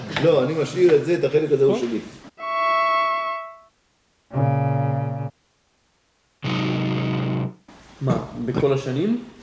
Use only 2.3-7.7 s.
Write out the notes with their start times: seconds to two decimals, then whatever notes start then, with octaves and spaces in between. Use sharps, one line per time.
2.44 E5 C#6
4.31 A#2 C#3
6.44 C3 F#3 G#3 D#4